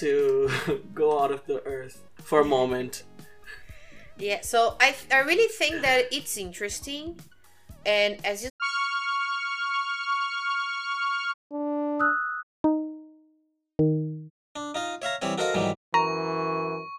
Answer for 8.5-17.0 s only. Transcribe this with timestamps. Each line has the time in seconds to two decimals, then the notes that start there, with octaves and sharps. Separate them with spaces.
8.60 C#6 F6
11.53 D4
12.00 D#6 E6 F#6
12.64 D#4
13.79 D#3
14.56 D4
14.75 D#4 F4 D#5
15.02 C#5 E5 F5 A#5
15.22 E3 G3 C4 C#5
15.38 F#4 A4 A#4 C5 D#5 F5
15.54 G#2 D#3 E3 F#3 G3
15.94 F#2 E3 A#5 C#6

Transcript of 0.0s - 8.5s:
to go out of the earth for a moment. Yeah, so I, I really think that it's interesting. And as you